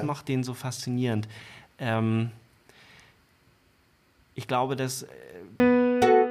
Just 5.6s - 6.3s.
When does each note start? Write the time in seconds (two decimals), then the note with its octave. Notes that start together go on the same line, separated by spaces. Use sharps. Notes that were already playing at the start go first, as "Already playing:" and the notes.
Already playing: B3 B4
6.02 F#4 A4